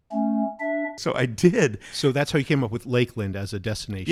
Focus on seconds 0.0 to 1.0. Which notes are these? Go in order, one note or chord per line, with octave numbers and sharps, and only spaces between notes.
A3 C#4
D4 E5